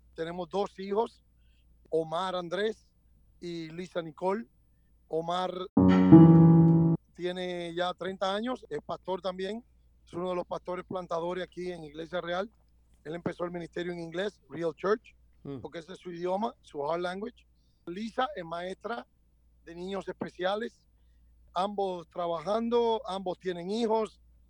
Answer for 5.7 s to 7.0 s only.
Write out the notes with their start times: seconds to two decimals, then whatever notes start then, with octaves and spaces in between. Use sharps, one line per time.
5.77 F#2
6.12 E3